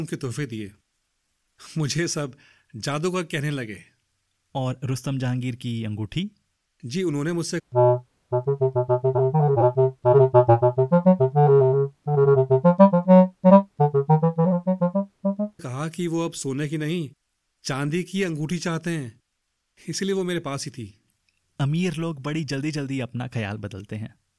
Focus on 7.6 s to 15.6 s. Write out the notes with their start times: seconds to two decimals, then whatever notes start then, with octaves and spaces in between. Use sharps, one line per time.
7.74 B2
8.32 B2
8.47 C#3
8.61 C3
8.75 B2
8.89 B2
9.04 C3
9.15 B2
9.19 C3
9.33 D#3
9.41 D3
9.48 C#3
9.56 A#2
9.61 B2
9.77 C3
10.05 B2
10.14 C#3
10.19 C3
10.34 B2
10.48 A#2
10.62 B2
10.77 C3
10.92 F3
11.06 F#3
11.20 C3
11.34 D3
11.48 C#3
11.60 C3
11.73 C#3
12.07 D3
12.16 C#3
12.26 C#3
12.36 C3
12.50 C3
12.65 F3
12.80 G3
12.93 F3
13.07 F#3
13.45 F#3
13.51 G3
13.80 D3
13.94 C#3
14.09 D#3
14.22 E3
14.38 E3
14.45 F#3
14.51 F3
14.67 F#3
14.81 F3
14.95 G3
15.25 G3
15.39 G#3